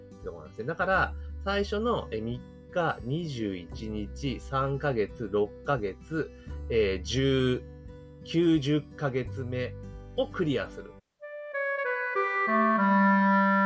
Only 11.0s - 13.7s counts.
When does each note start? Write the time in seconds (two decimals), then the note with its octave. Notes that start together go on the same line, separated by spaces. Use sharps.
11.22 D5
11.54 C#5
11.78 C#5
11.85 B4
12.16 G4
12.47 A3
12.78 G3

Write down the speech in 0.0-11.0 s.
ところなんですね。だから、最初の3日、21日、3ヶ月、6ヶ月、えー、10、90ヶ月目 をクリアする。